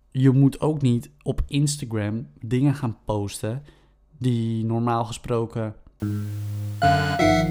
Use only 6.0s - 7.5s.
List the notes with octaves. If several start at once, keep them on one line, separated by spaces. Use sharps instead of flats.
G#2
F#2 D3 F5 F#6
G1 D#3 F3 E5 F#5 C7